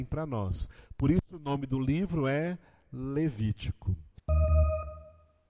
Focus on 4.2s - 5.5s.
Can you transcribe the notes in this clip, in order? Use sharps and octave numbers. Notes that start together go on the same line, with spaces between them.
D#2 D#5
D#2